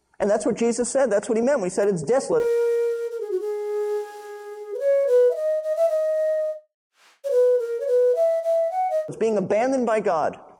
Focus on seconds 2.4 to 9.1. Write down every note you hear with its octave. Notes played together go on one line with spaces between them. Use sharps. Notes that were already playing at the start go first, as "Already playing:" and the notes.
Already playing: A#4
A#4
G#4
F#4
G#4
B4
C#5
B4
E5
D#5
D#5
E5
D#5
C#5
B4
A#4
C#5
B4
E5
E5
F#5
D#5